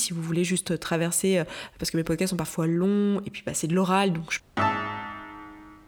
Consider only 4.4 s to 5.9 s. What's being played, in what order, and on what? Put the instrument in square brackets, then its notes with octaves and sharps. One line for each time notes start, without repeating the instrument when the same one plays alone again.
[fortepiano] G#2 E5 A5